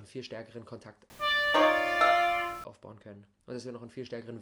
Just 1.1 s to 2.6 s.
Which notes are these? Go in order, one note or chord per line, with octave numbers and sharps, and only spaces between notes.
D5
D#4 F4 C#5 D5
F5 E6